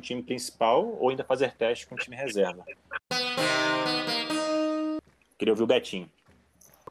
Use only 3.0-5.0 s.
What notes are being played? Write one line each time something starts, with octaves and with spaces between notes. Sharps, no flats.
B3
C3 D#3 C4
B3
A#3
D#4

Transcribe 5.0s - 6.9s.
Queria ouvir o Betinho.